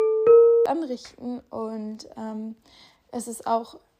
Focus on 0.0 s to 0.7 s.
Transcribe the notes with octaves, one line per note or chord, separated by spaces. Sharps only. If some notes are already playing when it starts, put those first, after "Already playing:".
Already playing: A4
A#4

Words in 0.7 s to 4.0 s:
anrichten und ähm, es ist auch